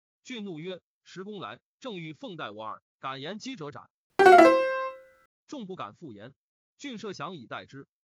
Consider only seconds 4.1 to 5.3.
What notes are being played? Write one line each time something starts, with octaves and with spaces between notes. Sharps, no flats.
G4
F#4
F5
E4
C5